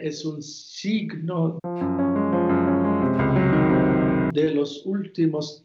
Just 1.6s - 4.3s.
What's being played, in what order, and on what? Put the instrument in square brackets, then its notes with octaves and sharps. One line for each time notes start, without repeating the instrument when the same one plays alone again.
[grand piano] F3
F#2
C#4
G#3
F3
F#2
C#4
G#3
C3
C#2
F#3
D#3
C3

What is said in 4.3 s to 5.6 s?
de los últimos